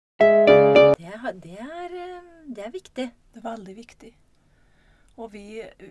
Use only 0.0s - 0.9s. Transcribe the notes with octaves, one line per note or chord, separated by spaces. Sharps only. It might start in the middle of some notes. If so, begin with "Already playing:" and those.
G#3 E5
C#3 D5
C#3 D5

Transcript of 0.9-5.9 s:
Det, har- det, er, eh, det er viktig. Det er veldig viktig. Og vi,